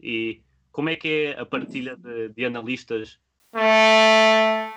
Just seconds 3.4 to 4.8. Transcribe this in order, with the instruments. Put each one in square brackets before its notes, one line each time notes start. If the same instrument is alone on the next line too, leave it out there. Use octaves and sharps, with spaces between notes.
[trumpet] A3